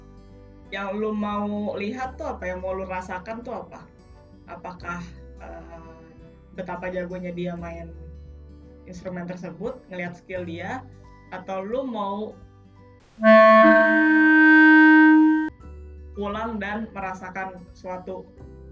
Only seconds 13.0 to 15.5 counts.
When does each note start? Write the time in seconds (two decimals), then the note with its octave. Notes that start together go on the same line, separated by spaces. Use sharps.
13.20 A3
13.64 D#4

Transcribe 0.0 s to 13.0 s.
yang lu mau lihat tuh apa, yang mau lu rasakan tuh apa? Apakah uh, betapa jagonya dia main instrumen tersebut, ngelihat skill dia, atau lu mau